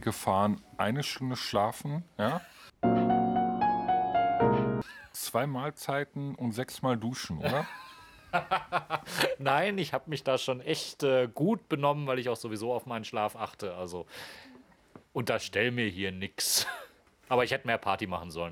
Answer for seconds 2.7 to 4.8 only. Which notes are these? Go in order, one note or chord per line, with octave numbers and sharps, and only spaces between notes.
A#1 A#2 F#3 C4 F5
F#5
F#5
G#5
F#5
F5
C2 A#2 G#3 A#4